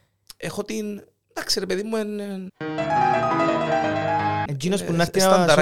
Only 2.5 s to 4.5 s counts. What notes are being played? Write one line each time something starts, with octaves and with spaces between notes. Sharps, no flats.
D#3
C#2 E5
G#5
B2
G5
D#2 E5
D#6
C#3 E3 B5
E5
D#2 D#5
E5
D#3 G5
G#2 D#5
E5
D#3
G#5
G#2 G#5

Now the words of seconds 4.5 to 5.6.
Εκείνος που είναι να έρθει να στάνταρα.